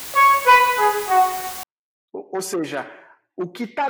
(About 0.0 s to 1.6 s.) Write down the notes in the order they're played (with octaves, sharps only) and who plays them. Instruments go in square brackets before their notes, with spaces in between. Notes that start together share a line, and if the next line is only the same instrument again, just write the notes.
[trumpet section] C#5
B4
G#4
F#4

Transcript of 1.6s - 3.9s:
Ou seja, o que está